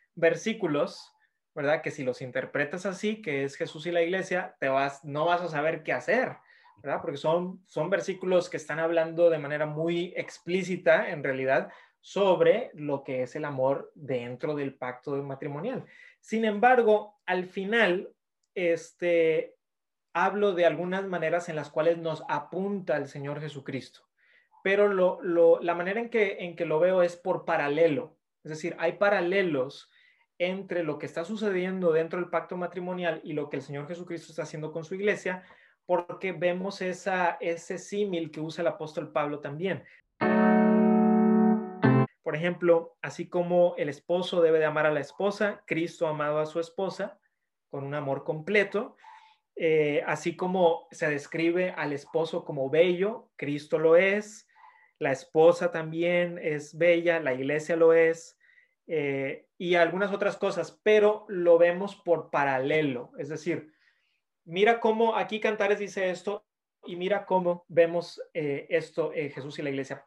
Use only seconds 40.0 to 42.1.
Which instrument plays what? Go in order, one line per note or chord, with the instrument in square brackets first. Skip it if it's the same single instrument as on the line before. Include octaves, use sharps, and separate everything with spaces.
[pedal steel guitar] F#3 A3 D#4 F#4
[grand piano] C3 [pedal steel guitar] A3 C4 E4